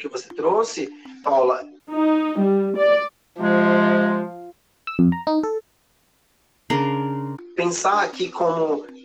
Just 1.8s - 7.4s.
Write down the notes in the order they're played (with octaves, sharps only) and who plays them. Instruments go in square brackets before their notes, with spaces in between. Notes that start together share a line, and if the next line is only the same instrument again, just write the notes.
[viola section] D#4
G3
D5
[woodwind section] C3 G#3 [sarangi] F3
[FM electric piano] E6
F2
A#5
D#4
A4
[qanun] C#3 D4 A#4 C6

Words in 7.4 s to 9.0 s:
pensar aqui como